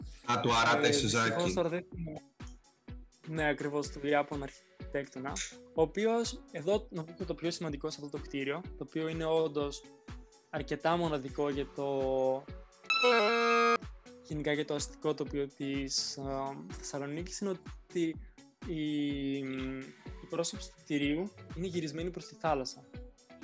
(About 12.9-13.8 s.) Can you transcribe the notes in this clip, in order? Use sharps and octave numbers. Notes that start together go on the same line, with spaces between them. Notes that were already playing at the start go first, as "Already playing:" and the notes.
Already playing: E6
B3
A#3
G#3
A#3
D#6